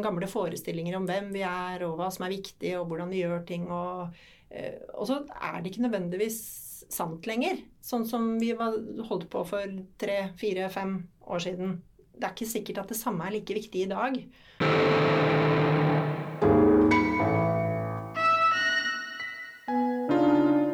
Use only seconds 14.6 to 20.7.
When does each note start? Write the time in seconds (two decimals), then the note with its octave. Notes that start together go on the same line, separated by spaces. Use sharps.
14.61 D3 D#3 E4 G4 A4 C5
16.42 D#1 G#1 G3 G#4
16.91 B5 C#7
17.19 A1
18.15 E5 E6
18.53 F#6 A#6
19.20 B6
19.68 B3 G#5
20.09 C#3 D4 D#4 F4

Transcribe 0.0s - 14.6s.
gamle forestillinger om hvem vi er, og hva som er viktig, og hvordan vi gjør ting. Og, eh, og så er det ikke nødvendigvis sant lenger. Sånn som vi holdt på for tre, fire, fem år siden. Det er ikke sikkert at det samme er like viktig i dag.